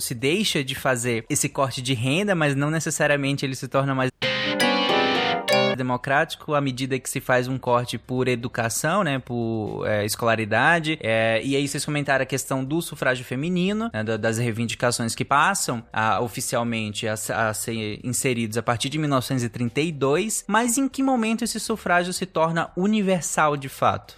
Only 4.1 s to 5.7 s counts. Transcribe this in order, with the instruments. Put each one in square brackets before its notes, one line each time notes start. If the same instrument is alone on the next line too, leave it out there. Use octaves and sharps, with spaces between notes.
[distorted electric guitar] C3 G#3 [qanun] C5 C6
[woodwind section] G3 D4
[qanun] B3 C#4 [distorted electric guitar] G4 D5 [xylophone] G#6 B6
[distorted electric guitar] F3 D4 [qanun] G3 [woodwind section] G#3 C4 F4
[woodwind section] E2 B3 F5 [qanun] A#4
[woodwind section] C3 G#3 [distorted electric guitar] C#5 [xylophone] D5 G5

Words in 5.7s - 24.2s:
democrático à medida que se faz um corte por educação, né, por é, escolaridade. É, e aí vocês comentaram a questão do sufrágio feminino, né, das reivindicações que passam a, oficialmente a, a ser inseridos a partir de 1932, mas em que momento esse sufrágio se torna universal de fato?